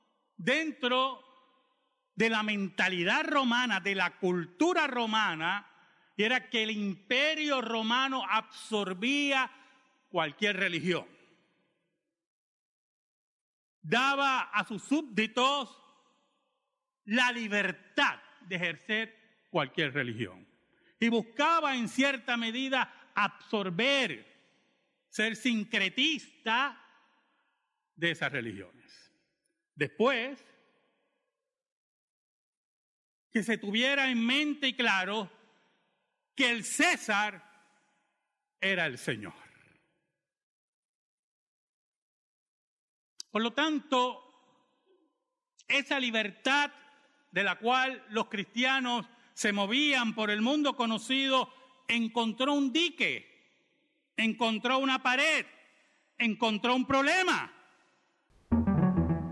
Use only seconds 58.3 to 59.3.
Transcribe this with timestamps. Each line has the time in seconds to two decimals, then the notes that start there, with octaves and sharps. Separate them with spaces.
58.52 E2 A#3
58.67 G3
58.74 D3 E3
58.82 F#3
58.97 E2 E3
59.09 E3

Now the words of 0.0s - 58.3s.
dentro de la mentalidad romana, de la cultura romana, era que el imperio romano absorbía cualquier religión. Daba a sus súbditos la libertad de ejercer cualquier religión. Y buscaba en cierta medida absorber, ser sincretista de esas religiones. Después, que se tuviera en mente y claro que el César era el Señor. Por lo tanto, esa libertad de la cual los cristianos se movían por el mundo conocido encontró un dique, encontró una pared, encontró un problema.